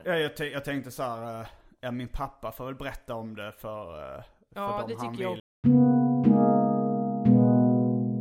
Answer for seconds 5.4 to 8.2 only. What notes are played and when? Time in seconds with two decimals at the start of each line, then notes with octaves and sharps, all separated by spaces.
5.64 C#3 A#3 B3
6.24 G#3 A#3 D#4 G#4
7.25 B2 G#3 B3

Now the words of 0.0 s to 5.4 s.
Ja, jag, jag tänkte så här, eh, ja min pappa får väl berätta om det för, uh, Ja det tycker jag vill.